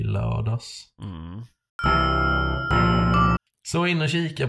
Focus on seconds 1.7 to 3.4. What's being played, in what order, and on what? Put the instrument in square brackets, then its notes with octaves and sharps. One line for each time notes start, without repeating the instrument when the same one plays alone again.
[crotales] F6
[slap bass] C2 C3 E3 [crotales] E6
[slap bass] C2 A#2 F3 [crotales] E6
[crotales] D6